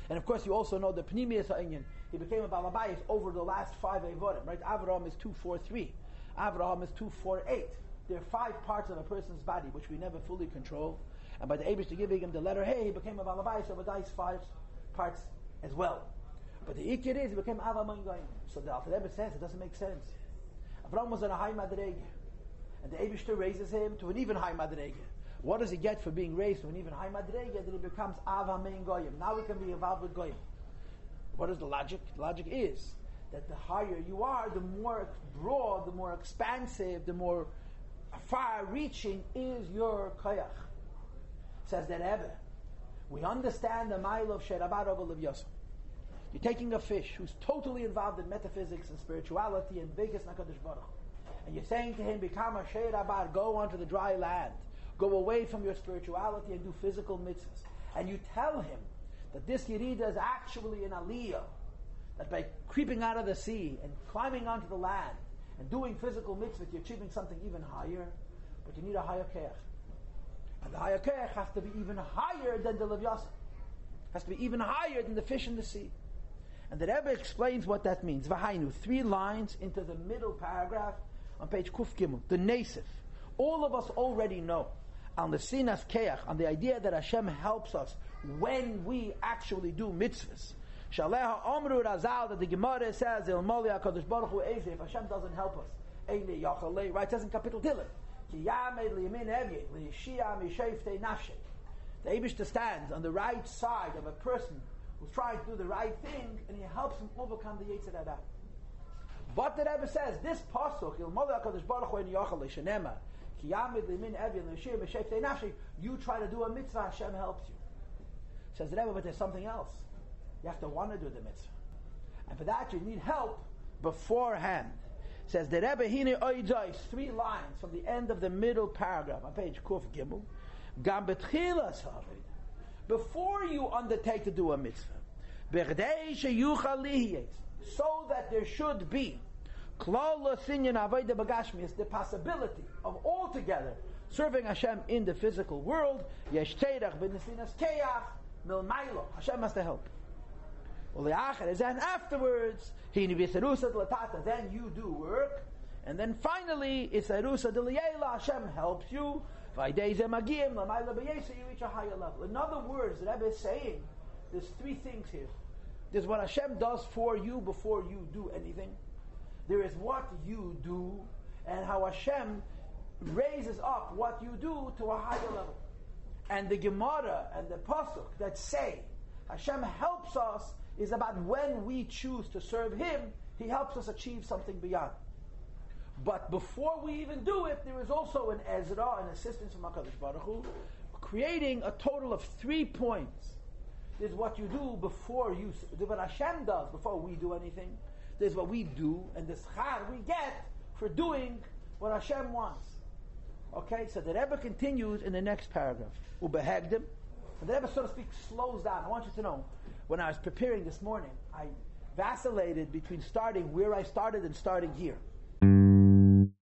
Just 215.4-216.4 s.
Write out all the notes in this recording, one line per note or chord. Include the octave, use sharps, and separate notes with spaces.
G2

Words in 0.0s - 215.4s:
And of course, you also know the Pnimius Ha'inyan. He became a Balabayas over the last five Evorim, right? Avraham is 243. Avraham is 248. There are five parts of a person's body which we never fully control. And by the Abish to giving him the letter Hey, he became a Balabayas over these five parts as well. But the Ikir is, he became Avaman Goyim. So the Rebbe says it doesn't make sense. Avraham was in a high Madrege. And the Abishter raises him to an even high Madrege. What does he get for being raised to an even high Madrege? That he becomes Avaman Goyim. Now we can be involved with Goyim. What is the logic? The logic is that the higher you are, the more broad, the more expansive, the more far-reaching is your koyach. Says that Rebbe. We understand the mile of Sherabarov of Yosef. You're taking a fish who's totally involved in metaphysics and spirituality and biggest Nakadosh Baruch. And you're saying to him, become a Sherabar, go onto the dry land. Go away from your spirituality and do physical mitzvahs. And you tell him that this Yerida is actually an aliyah. That by creeping out of the sea and climbing onto the land and doing physical mitzvahs, you're achieving something even higher. But you need a higher keach. And the higher keach has to be even higher than the Leviathan. Has to be even higher than the fish in the sea. And the Rebbe explains what that means. Vahainu, three lines into the middle paragraph on page Kuf Gimel, the Nesif. All of us already know on the Sinas Keach, on the idea that Hashem helps us when we actually do mitzvahs. Shaleha Omru Razal, that the Gemara says, Il Moli HaKadosh Baruch Hu if Hashem doesn't help us. Eini Yachalei, right, says in Kapitel Dilin, Ki Yamed Liyamin Evye, Liyishia Mishaftei Nafshe. The Abishta stands on the right side of a person who's trying to do the right thing, and he helps him overcome the Yetzirah. But the Rebbe says, this pasuk, Il Moli HaKadosh Baruch Hu Yachalei, Shenema, You try to do a mitzvah, Hashem helps you. Says the Rebbe, but there's something else. You have to want to do the mitzvah. And for that, you need help beforehand. Says the Rebbe Hine Oidois, three lines from the end of the middle paragraph on page Kuf Gimel. Gam Before you undertake to do a mitzvah, so that there should be the possibility of altogether serving Hashem in the physical world. Hashem has to help. And afterwards, then you do work. And then finally, it's Arusa Diliyela, Hashem helps you. You reach a higher level. In other words, the Rebbe is saying, there's three things here. There's what Hashem does for you before you do anything. There is what you do, and how Hashem raises up what you do to a higher level. And the Gemara and the Pasuk that say Hashem helps us is about when we choose to serve Him, He helps us achieve something beyond. But before we even do it, there is also an Ezra, an assistance from HaKadosh Baruch Hu, creating a total of three points. There's what you do before you, what Hashem does before we do anything. There's what we do, and the schar we get for doing what Hashem wants. Okay, so the Rebbe continues in the next paragraph. Ubehegdim, and the Rebbe, so to speak, slows down. I want you to know, when I was preparing this morning, I vacillated between starting where I started and starting here.